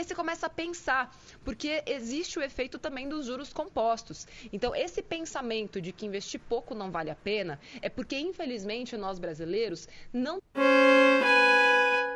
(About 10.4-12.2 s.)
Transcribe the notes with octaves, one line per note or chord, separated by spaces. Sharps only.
C#4 C5
B4 G#5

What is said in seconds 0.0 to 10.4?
você começa a pensar porque existe o efeito também dos juros compostos. Então, esse pensamento de que investir pouco não vale a pena é porque, infelizmente, nós brasileiros não